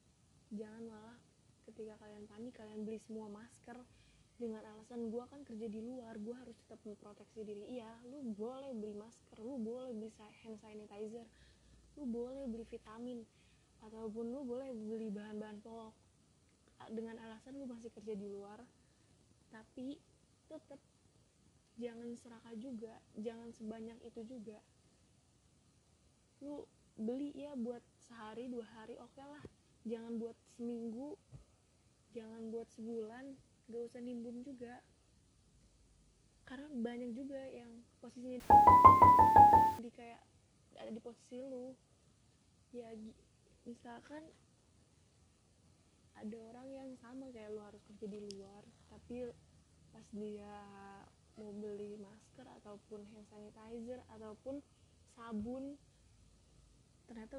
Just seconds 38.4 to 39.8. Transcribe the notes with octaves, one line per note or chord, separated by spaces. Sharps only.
G#5
B5
C6
B5
A5
G#5
A5